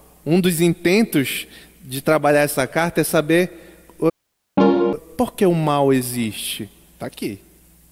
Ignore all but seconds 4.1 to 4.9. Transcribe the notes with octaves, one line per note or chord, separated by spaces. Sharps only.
G3 C#4 F4 A#4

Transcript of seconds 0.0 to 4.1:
Um dos intentos de trabalhar essa carta é saber